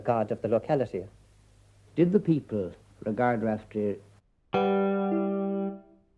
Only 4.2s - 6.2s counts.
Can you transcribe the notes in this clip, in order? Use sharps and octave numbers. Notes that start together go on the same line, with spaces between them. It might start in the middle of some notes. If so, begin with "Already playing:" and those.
G3 G4 B4 F#5
E4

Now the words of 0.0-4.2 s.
god of the locality. Did the people regard Raftery